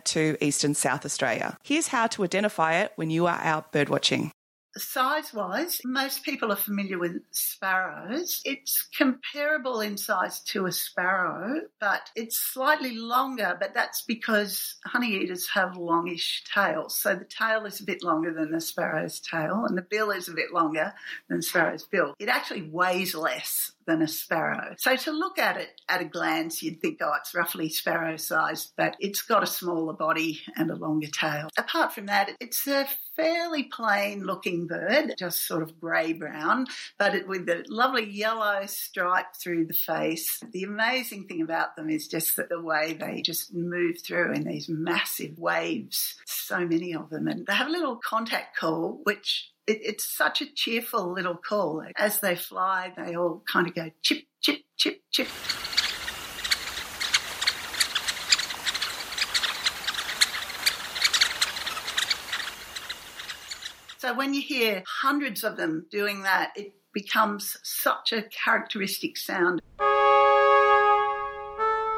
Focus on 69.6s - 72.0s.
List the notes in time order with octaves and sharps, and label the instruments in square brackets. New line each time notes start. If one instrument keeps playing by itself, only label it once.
[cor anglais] G#4 [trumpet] C#5
[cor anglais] A4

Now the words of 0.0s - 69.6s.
to eastern South Australia. Here's how to identify it when you are out birdwatching. Size wise, most people are familiar with sparrows. It's comparable in size to a sparrow, but it's slightly longer, but that's because honeyeaters have longish tails. So the tail is a bit longer than the sparrow's tail, and the bill is a bit longer than the sparrow's bill. It actually weighs less than a sparrow. So to look at it at a glance, you'd think, oh, it's roughly sparrow sized, but it's got a smaller body and a longer tail. Apart from that, it's a fairly plain looking bird, just sort of grey brown, but it, with a lovely yellow stripe through the face. The amazing thing about them is just that the way they just move through in these massive waves, so many of them. And they have a little contact call, which it, it's such a cheerful little call. As they fly, they all kind of go chip, chip, chip, chip. So when you hear hundreds of them doing that, it becomes such a characteristic sound